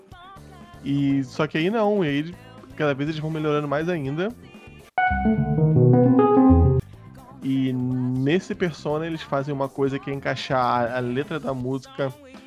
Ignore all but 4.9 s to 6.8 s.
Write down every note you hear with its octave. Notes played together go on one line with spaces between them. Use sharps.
F#5
C2
A3
D3
D#3
B2
B3
C4
G#4
C4
E2
C3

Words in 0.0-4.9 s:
E só que aí não, e aí cada vez eles vão melhorando mais ainda.